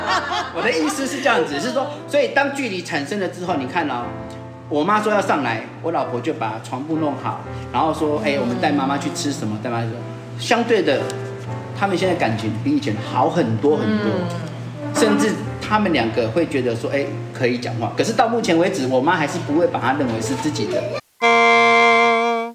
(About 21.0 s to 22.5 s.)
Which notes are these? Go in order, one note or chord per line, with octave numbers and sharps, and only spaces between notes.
A#3 C6